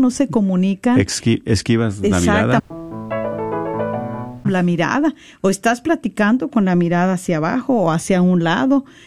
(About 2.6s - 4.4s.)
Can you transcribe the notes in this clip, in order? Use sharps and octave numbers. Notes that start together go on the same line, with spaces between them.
E3
A2
A2 C#5 E5
B4 D5
E3
A4
E3 G#4 B4
A4 C#5
A2
B4 D5
B2 D5 F#5
B2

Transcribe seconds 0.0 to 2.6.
no se comunican. esquivas la mirada.